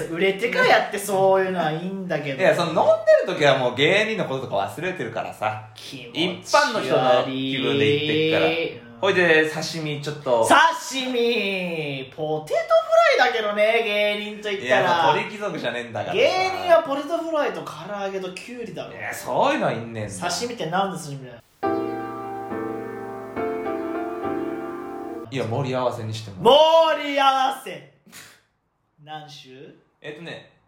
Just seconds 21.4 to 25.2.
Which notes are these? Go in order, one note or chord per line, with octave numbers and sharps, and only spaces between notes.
C2 A#2 A3 C4 E4 G4
C2 A#2 A3 C4
D2 D3 A3 C4 F4 A4
E4 G4
F4
D2 D3 A3 C4 E4 G4
A#3